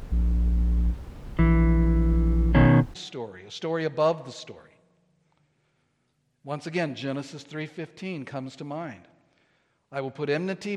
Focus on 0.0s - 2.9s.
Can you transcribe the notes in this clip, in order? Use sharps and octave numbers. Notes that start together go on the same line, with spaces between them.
A#1
A#1 E3
B2 D#3 C#4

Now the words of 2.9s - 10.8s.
story, a story above the story. Once again, Genesis 3:15 comes to mind. I will put enmity